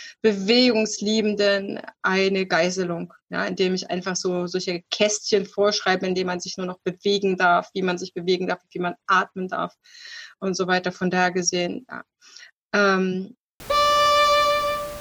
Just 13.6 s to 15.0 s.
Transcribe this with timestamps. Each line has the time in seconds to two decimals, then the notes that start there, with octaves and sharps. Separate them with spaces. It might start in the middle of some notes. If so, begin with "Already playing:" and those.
13.71 D5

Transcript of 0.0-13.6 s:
Bewegungsliebenden eine Geiselung, ja, indem ich einfach so solche Kästchen vorschreibe, indem man sich nur noch bewegen darf, wie man sich bewegen darf, wie man atmen darf und so weiter. Von daher gesehen, ja. Ähm,